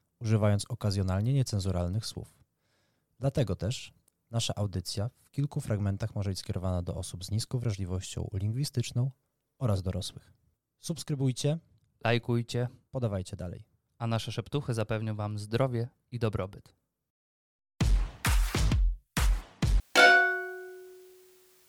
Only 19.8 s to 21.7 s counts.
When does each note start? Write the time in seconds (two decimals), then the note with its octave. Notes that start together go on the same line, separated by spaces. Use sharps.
19.95 F#4 F5 F#5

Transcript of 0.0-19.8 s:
używając okazjonalnie niecenzuralnych słów. Dlatego też nasza audycja w kilku fragmentach może być skierowana do osób z niską wrażliwością lingwistyczną oraz dorosłych. Subskrybujcie, Lajkujcie, podawajcie dalej. A nasze szeptuchy zapewnią wam zdrowie i dobrobyt.